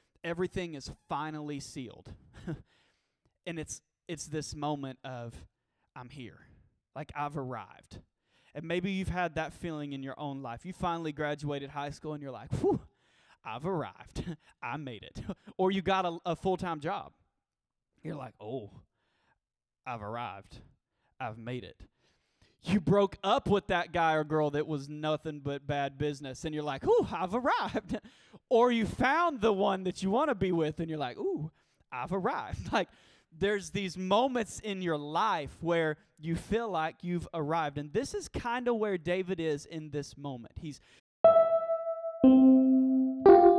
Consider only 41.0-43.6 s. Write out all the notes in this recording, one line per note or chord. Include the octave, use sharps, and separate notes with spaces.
E5
C4
F4 G4